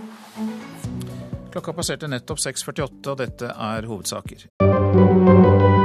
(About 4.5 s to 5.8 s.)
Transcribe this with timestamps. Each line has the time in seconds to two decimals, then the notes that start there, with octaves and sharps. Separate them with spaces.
4.60 G2 D5
4.72 C5
4.77 G2
4.93 F#3 B4
5.11 F#3
5.27 G2 C5
5.44 G2 B4
5.60 B4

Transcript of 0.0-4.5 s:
Klokka passerte nettopp 6.48, og dette er hovedsaker.